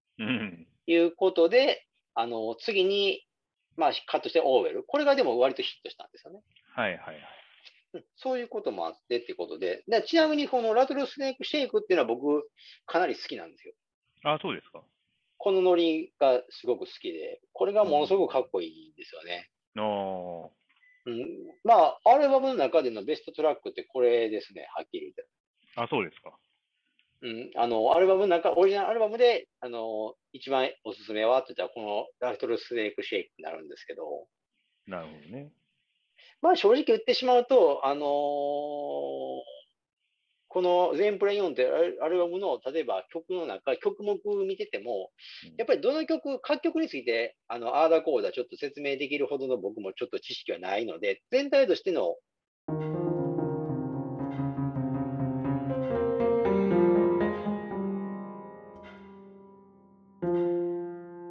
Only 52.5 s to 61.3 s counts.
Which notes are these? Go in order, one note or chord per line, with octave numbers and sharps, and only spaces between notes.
D#3
F3
D#3
C#3
D#3
C#3
C3
C#3
C#3
C#3
C#3
C3
C#3
C3
C#3
C4
A#3
C4
A#3
G3
F3
G#3
G#3
G#3
G3
F3